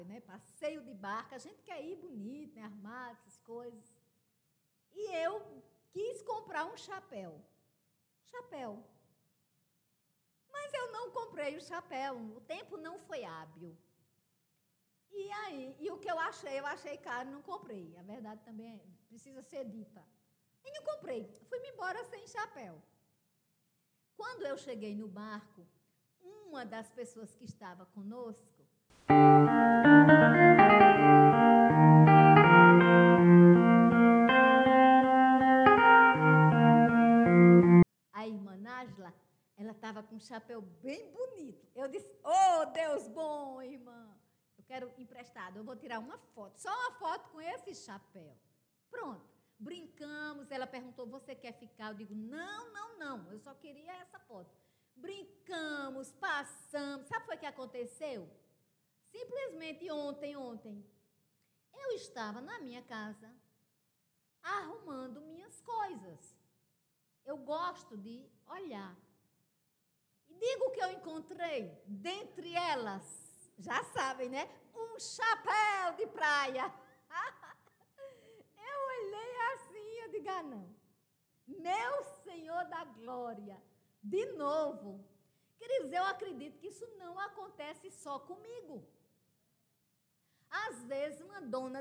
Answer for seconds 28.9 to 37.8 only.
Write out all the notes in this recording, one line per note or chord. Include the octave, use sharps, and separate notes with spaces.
D3 G4
A#3
D#3 D4
D#4
A#3
F4
G#3 G4
G#4
G4
D3
A#3
D#3
A#3 G4
G#4
F3 A#4
A#3 C5
F3
A#3
A#3
C4 C5
C4
C4
C4
G#4
C4 A#4
D#3
A#3
A#3
F3
F3